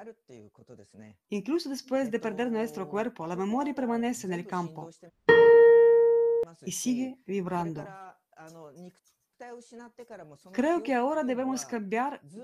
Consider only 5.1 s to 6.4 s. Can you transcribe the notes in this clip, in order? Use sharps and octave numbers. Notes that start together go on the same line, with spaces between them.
A#4